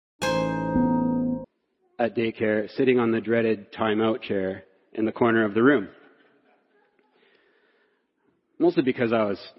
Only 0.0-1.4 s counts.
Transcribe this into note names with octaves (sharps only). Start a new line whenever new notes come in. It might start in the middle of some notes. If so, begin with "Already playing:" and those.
A1 D#4 C5 G#5
B3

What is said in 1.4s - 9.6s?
at daycare sitting on the dreaded timeout chair in the corner of the room. Mostly because I was